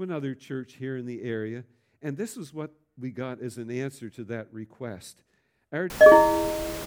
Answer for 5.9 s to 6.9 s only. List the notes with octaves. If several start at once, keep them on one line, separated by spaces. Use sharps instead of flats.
D#5
G#4
E4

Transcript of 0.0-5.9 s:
another church here in the area, and this is what we got as an answer to that request. Our